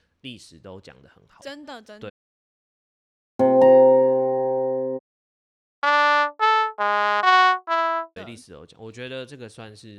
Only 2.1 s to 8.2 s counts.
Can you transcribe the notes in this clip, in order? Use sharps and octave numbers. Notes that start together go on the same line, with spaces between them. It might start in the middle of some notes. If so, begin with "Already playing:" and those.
C3
A#5
D4
A4
G#3
F#4
E4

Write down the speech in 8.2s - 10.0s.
对，历史都讲，我觉得这个算是。